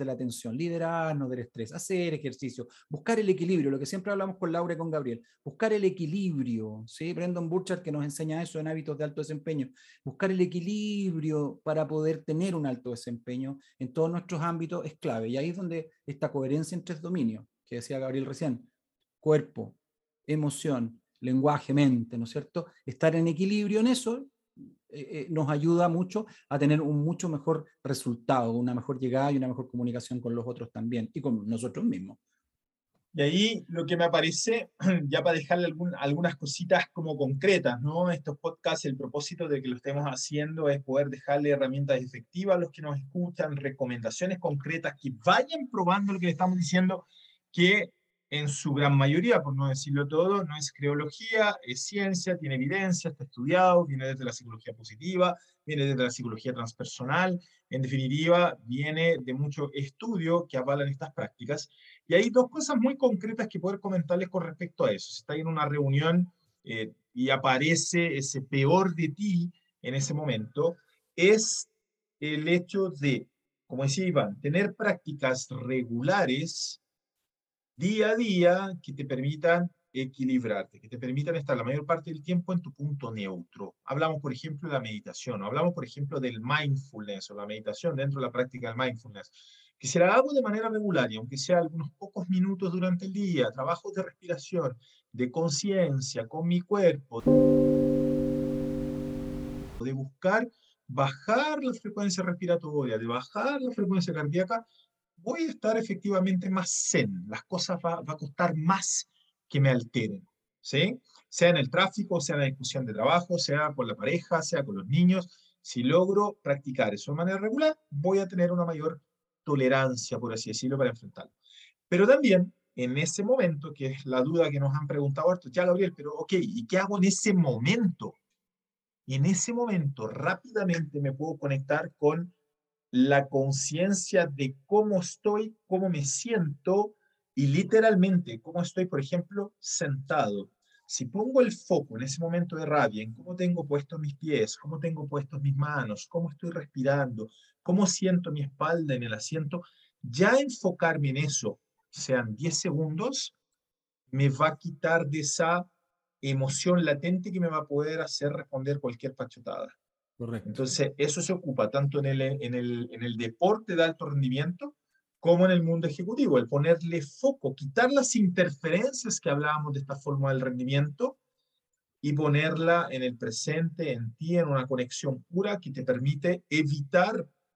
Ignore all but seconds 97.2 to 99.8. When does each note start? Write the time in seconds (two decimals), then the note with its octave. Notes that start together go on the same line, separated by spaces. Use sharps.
97.26 D3 B3 D4 G4 C5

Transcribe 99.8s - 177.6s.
de buscar bajar la frecuencia respiratoria, de bajar la frecuencia cardíaca, voy a estar efectivamente más zen. Las cosas va, va a costar más que me alteren, ¿sí? Sea en el tráfico, sea en la discusión de trabajo, sea con la pareja, sea con los niños. Si logro practicar eso de manera regular, voy a tener una mayor tolerancia, por así decirlo, para enfrentarlo. Pero también, en ese momento, que es la duda que nos han preguntado, ya Gabriel, pero ok, ¿y qué hago en ese momento? Y en ese momento rápidamente me puedo conectar con la conciencia de cómo estoy, cómo me siento, y literalmente, cómo estoy, por ejemplo, sentado. Si pongo el foco en ese momento de rabia, en cómo tengo puestos mis pies, cómo tengo puestos mis manos, cómo estoy respirando, cómo siento mi espalda en el asiento, ya enfocarme en eso, sean 10 segundos, me va a quitar de esa emoción latente que me va a poder hacer responder cualquier pachotada. Correcto. Entonces, eso se ocupa tanto en el, en el, en el deporte de alto rendimiento como en el mundo ejecutivo, el ponerle foco, quitar las interferencias que hablábamos de esta forma del rendimiento y ponerla en el presente, en ti, en una conexión pura que te permite evitar